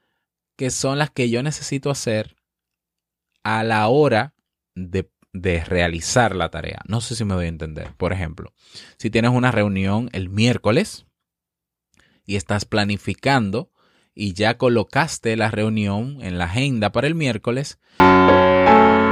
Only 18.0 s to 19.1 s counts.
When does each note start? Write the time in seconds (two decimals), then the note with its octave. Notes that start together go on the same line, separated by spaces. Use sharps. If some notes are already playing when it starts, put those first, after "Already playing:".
Already playing: F#2 A5
18.28 C#4
18.66 A3 G#5